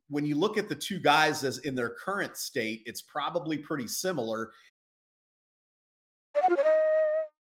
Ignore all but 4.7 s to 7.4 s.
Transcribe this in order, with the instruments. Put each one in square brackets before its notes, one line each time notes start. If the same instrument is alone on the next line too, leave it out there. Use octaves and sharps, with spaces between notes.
[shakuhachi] D5
F#5
F4
C#5
D#5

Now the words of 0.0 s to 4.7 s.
when you look at the two guys as in their current state, it's probably pretty similar.